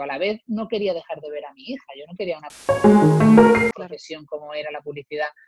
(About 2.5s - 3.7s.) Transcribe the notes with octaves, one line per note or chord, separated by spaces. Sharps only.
C#5
G#3
D#3
A3
A#4
C7